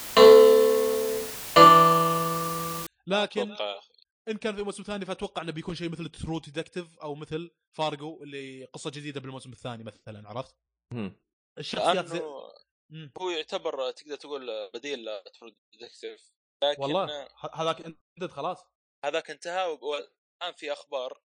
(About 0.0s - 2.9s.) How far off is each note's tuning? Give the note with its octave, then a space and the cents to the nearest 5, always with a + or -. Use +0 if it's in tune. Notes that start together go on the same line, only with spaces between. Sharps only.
A3 +0 C4 -40
E3 +0 D4 +0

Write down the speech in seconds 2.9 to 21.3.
لكن أتوقع. إن كان في موسم ثاني فأتوقع إنه بيكون شيء مثل True Detective أو مثل فارجو اللي قصة جديدة بالموسم الثاني مثلا عرفت؟ الشخصيات زي... هو يعتبر تقدر تقول بديل ل True Detective لكن والله هذاك ended خلاص. هذاك انتهى والان في أخبار.